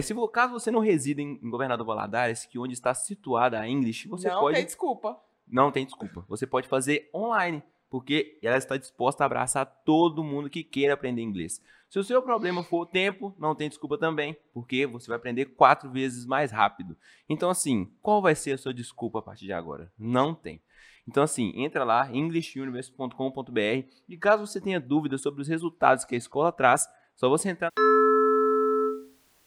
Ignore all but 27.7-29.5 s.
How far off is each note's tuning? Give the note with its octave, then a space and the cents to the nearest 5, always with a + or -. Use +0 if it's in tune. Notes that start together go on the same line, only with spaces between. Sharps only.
C4 +15 A4 -45 E6 +0